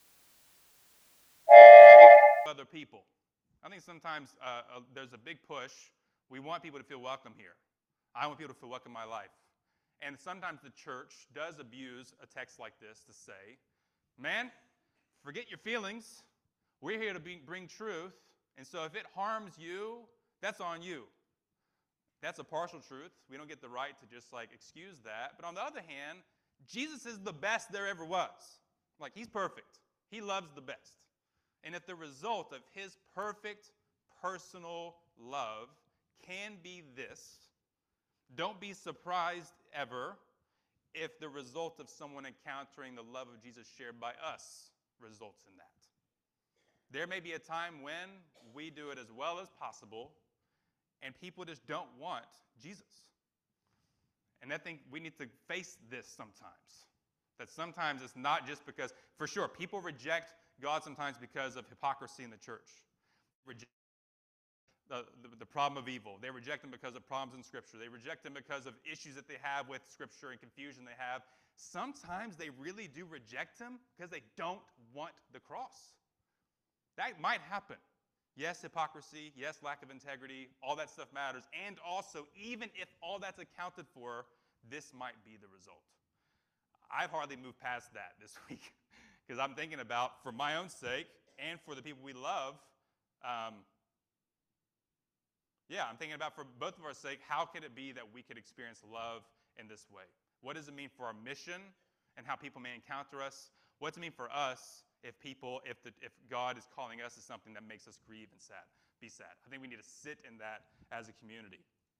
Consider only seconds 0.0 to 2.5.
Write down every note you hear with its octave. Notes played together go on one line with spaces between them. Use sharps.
D5 E5 F5 G#5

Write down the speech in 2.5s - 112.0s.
other people. I think sometimes uh, uh, there's a big push. We want people to feel welcome here. I want people to feel welcome in my life. And sometimes the church does abuse a text like this to say, man, forget your feelings. We're here to be, bring truth. And so if it harms you, that's on you. That's a partial truth. We don't get the right to just like excuse that. But on the other hand, Jesus is the best there ever was. Like, he's perfect. He loves the best. And if the result of his perfect personal love can be this, don't be surprised ever if the result of someone encountering the love of Jesus shared by us results in that. There may be a time when we do it as well as possible, and people just don't want Jesus. And I think we need to face this sometimes. That sometimes it's not just because, for sure, people reject God sometimes because of hypocrisy in the church. Reject the, the, the, problem of evil. They reject him because of problems in Scripture. They reject him because of issues that they have with Scripture and confusion they have. Sometimes they really do reject him because they don't want the cross. That might happen. Yes, hypocrisy. Yes, lack of integrity. All that stuff matters. And also, even if all that's accounted for, this might be the result. I've hardly moved past that this week because I'm thinking about, for my own sake and for the people we love, um, yeah, I'm thinking about for both of our sake, how could it be that we could experience love in this way? What does it mean for our mission and how people may encounter us? What does it mean for us if people, if, the, if God is calling us to something that makes us grieve and sad, be sad? I think we need to sit in that as a community.